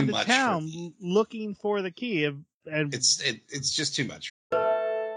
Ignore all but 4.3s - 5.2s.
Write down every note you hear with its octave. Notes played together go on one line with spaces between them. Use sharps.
A3 A4 B4